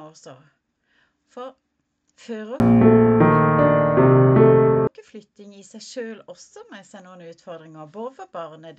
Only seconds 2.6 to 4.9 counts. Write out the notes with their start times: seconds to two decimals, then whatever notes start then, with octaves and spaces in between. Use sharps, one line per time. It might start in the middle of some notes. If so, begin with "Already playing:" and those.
Already playing: A#1 A#2 C4
2.81 A3
3.20 D#3
3.59 D4
3.97 C3
4.36 A3